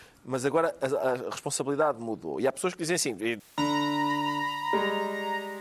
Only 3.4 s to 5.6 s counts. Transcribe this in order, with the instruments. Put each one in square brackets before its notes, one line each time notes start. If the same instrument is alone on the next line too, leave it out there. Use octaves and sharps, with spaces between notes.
[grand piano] D3 [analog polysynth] A#5 [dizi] B5
[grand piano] G3 G#3